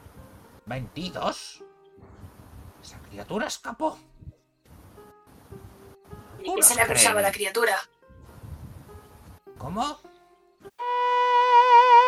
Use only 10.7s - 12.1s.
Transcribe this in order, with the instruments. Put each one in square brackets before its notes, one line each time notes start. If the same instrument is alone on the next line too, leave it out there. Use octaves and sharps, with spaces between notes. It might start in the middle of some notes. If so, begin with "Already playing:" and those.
[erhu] B4